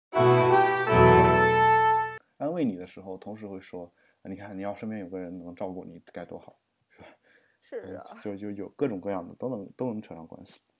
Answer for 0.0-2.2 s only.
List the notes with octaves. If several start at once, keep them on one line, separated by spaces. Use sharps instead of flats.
B2 A3 E4 F#4
G4
E2 B2 F#3 A3 E4 A4
A4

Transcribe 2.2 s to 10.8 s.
安慰你的时候，同时会说：“你看，你要身边有个人能照顾你该多好，是吧？”是啊，就就有各种各样的都能都能扯上关系，